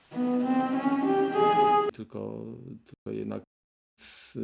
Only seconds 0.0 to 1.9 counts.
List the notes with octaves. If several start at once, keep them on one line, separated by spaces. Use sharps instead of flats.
B3
C4
C#4
G4
G#4